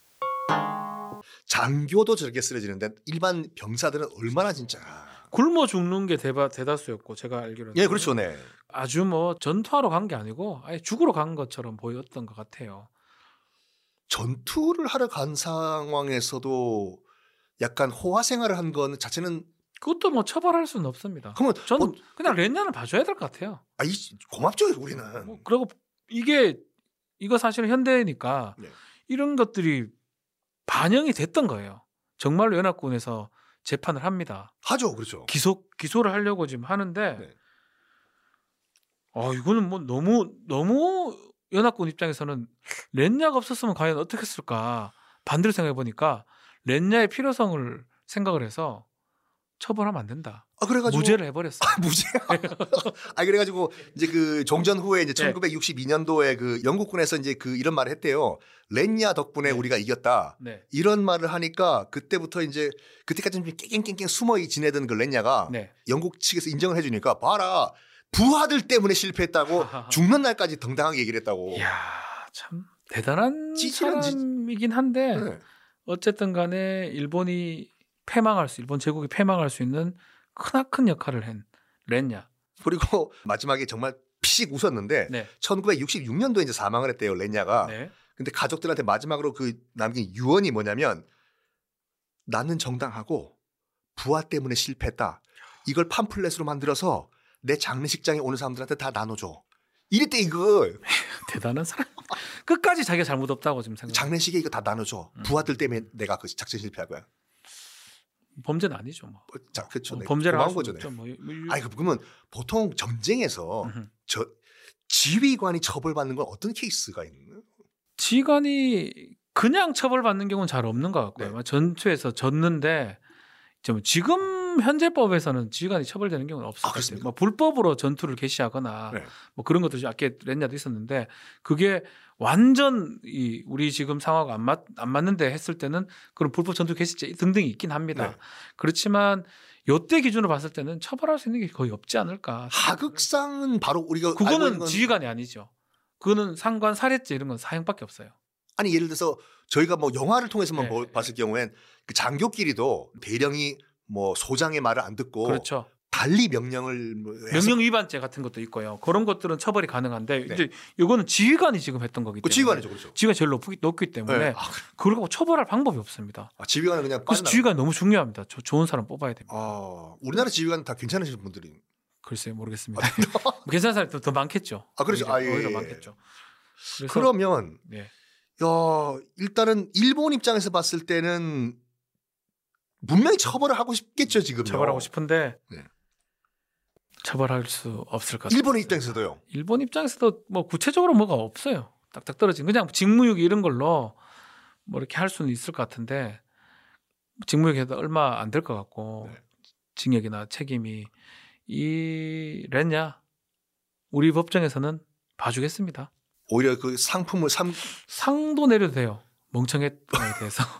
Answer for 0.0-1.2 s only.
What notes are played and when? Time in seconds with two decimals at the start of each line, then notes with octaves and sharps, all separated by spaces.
0.22 C5 C#6
0.49 D3 D#3 G#3 D4 F5 G5 A5